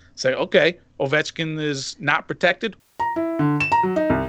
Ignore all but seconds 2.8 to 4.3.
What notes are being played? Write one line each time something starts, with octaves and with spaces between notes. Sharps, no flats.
A#5
E4
D3
E7
A#5
F#3
D#4
C2